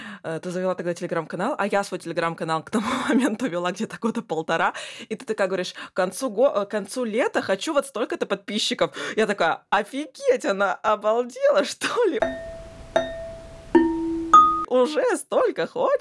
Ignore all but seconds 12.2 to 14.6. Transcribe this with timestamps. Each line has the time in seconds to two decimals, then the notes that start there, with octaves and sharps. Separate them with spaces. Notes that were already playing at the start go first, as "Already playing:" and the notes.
12.22 E5
12.96 E5
13.75 E4
14.34 D#6